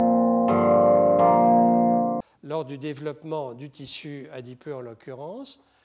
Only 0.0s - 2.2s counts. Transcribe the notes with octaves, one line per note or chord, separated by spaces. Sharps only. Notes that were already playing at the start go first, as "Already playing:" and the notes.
Already playing: A#2 F3 C4
G2 D3 F3
A#2 F3 A#3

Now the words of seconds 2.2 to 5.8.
lors du développement du tissu adipeux en l'occurrence,